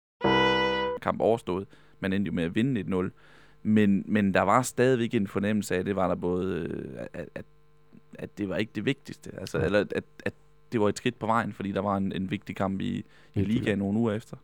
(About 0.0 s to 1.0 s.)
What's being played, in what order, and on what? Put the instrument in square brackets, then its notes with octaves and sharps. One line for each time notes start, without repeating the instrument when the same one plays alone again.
[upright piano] C2 [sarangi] B4